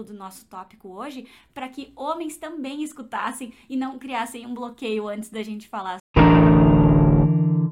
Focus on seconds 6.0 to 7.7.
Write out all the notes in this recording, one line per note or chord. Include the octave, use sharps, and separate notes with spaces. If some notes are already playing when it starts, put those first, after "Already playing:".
D1 A1 D3 E3 D4 A#4